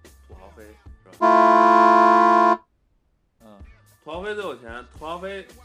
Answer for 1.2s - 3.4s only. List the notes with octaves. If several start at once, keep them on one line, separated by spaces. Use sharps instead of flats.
A3 E4 F4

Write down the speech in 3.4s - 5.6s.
嗯，土豪飞最有钱，土豪飞